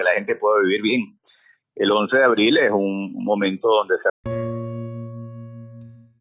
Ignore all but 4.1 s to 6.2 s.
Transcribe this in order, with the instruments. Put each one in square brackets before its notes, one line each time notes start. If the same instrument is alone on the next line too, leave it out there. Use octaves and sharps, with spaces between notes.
[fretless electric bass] A#2 [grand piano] C#5